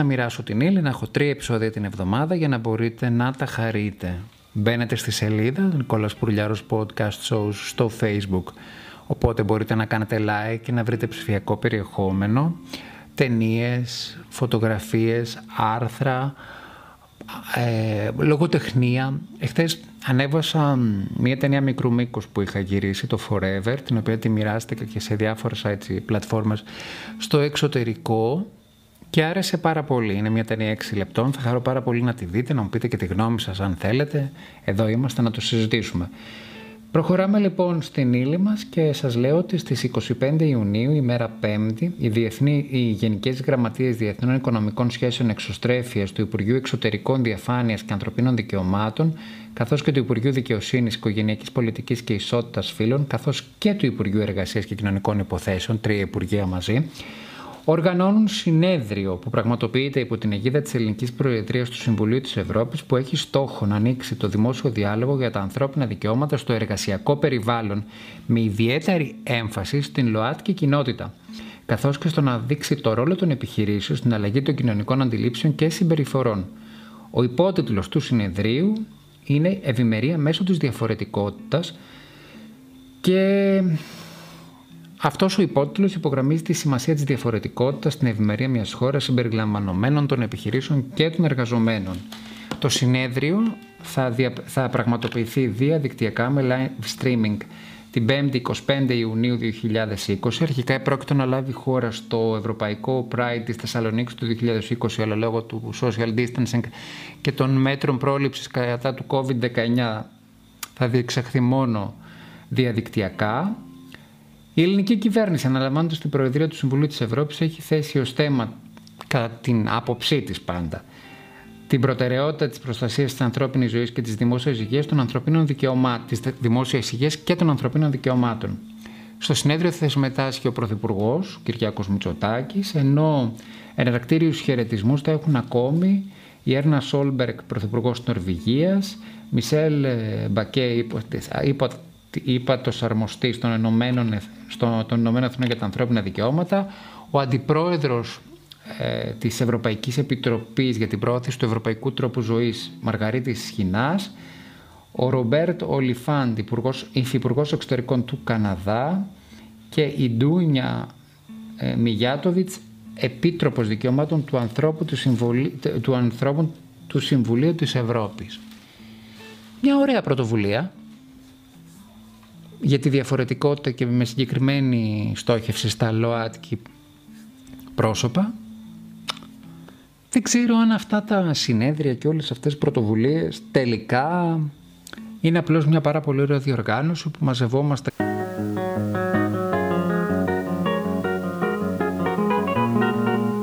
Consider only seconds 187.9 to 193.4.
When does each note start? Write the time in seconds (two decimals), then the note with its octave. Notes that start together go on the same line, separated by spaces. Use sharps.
188.00 G#2 D#4 F#4
188.20 F#3
188.38 G#2
188.57 F#3
188.76 G#2
188.95 F#3
189.14 G#2 D#4 F#4
189.34 F#3
189.52 F#2 F4 G#4
189.71 F3
189.90 G#3
190.10 F#2
190.28 F#2 F#4 A#4
190.47 F3
190.66 G#3 A#4 C#5
190.85 F#2
191.04 F#2 F#4 A#4
191.23 F3
191.42 G#3 F#4 A#4
191.61 F#2
191.80 F#2 F4 G#4
191.99 F3
192.06 F#4 A#4
192.18 G#3
192.30 G#4 B4
192.37 F#2
192.47 C#5
192.55 A#2 G#4 B4
192.76 G#3
192.81 F#4 A#4
192.94 A#2
193.07 F#4 A#4
193.14 G#3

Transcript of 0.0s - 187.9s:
μοιράσω την ύλη, να έχω τρία επεισόδια την εβδομάδα για να μπορείτε να τα χαρείτε. Μπαίνετε στη σελίδα Νικόλας Πουρλιάρος Podcast Shows στο Facebook Οπότε μπορείτε να κάνετε like και να βρείτε ψηφιακό περιεχόμενο, ταινίες, φωτογραφίες, άρθρα, ε, λογοτεχνία. Εχθές ανέβασα μια ταινία μικρού μήκους που είχα γυρίσει, το Forever, την οποία τη μοιράστηκα και σε διάφορες έτσι, πλατφόρμες στο εξωτερικό και άρεσε πάρα πολύ. Είναι μια ταινία 6 λεπτών. Θα χαρώ πάρα πολύ να τη δείτε, να μου πείτε και τη γνώμη σας αν θέλετε. Εδώ είμαστε να το συζητήσουμε. Προχωράμε λοιπόν στην ύλη μας και σας λέω ότι στις 25 Ιουνίου, ημέρα 5η, οι, διεθνή, οι Γενικές Γραμματείες Διεθνών Οικονομικών Σχέσεων Εξωστρέφειας του Υπουργείου Εξωτερικών Διαφάνειας και Ανθρωπίνων Δικαιωμάτων, καθώς και του Υπουργείου Δικαιοσύνης, Οικογενειακής Πολιτικής και Ισότητας Φύλων, καθώς και του Υπουργείου Εργασίας και Κοινωνικών Υποθέσεων, τρία υπουργεία μαζί, οργανώνουν συνέδριο που πραγματοποιείται υπό την αιγίδα της Ελληνικής Προεδρίας του Συμβουλίου της Ευρώπης που έχει στόχο να ανοίξει το δημόσιο διάλογο για τα ανθρώπινα δικαιώματα στο εργασιακό περιβάλλον με ιδιαίτερη έμφαση στην ΛΟΑΤΚΙ κοινότητα καθώς και στο να δείξει το ρόλο των επιχειρήσεων στην αλλαγή των κοινωνικών αντιλήψεων και συμπεριφορών. Ο υπότιτλος του συνεδρίου είναι «Ευημερία μέσω της διαφορετικότητας» και αυτός ο υπότιτλος υπογραμμίζει τη σημασία της διαφορετικότητας στην ευημερία μιας χώρας συμπεριλαμβανομένων των επιχειρήσεων και των εργαζομένων. Το συνέδριο θα, δια... θα πραγματοποιηθεί διαδικτυακά με live streaming την 5η 25 Ιουνίου 2020. Αρχικά πρόκειται να λάβει χώρα στο Ευρωπαϊκό Pride της Θεσσαλονίκης του 2020, αλλά λόγω του social distancing και των μέτρων πρόληψης κατά του COVID-19 θα διεξαχθεί μόνο διαδικτυακά. Η ελληνική κυβέρνηση, αναλαμβάνοντας την Προεδρία του Συμβουλίου της Ευρώπης, έχει θέσει ως θέμα, κατά την άποψή της πάντα, την προτεραιότητα της προστασίας της ανθρώπινης ζωής και της δημόσιας υγείας των ανθρωπίνων δικαιωμάτων, της δημόσιας υγείας και των ανθρωπίνων δικαιωμάτων. Στο συνέδριο θα συμμετάσχει ο Πρωθυπουργός Κυριάκος Μητσοτάκης, ενώ εναρκτήριους χαιρετισμούς θα έχουν ακόμη η Έρνα Σόλμπερκ, Πρωθυπουργός της Νορβηγίας, Μισέλ Μπατσελέτ, ύπατη αρμοστής των Ηνωμένων, στο, των Ηνωμένων Εθνών για τα Ανθρώπινα Δικαιώματα, ο Αντιπρόεδρος ε, της Ευρωπαϊκής Επιτροπής για την Πρόθεση του Ευρωπαϊκού Τρόπου Ζωής, Μαργαρίτης Σχοινάς, ο Ρομπέρτ Ολιφάντ, υπουργός, υφυπουργός εξωτερικών του Καναδά. Και η Ντούνια ε, Μιγιάτοβιτς, Επίτροπος Δικαιωμάτων του Ανθρώπου του, Συμβουλίου, του, ανθρώπου του Συμβουλίου της Ευρώπης. Μια ωραία πρωτοβουλία για τη διαφορετικότητα και με συγκεκριμένη στόχευση στα ΛΟΑΤΚΙ πρόσωπα. Δεν ξέρω αν αυτά τα συνέδρια και όλες αυτές τις πρωτοβουλίες τελικά είναι απλώς μια πάρα πολύ ωραία διοργάνωση που μαζευόμαστε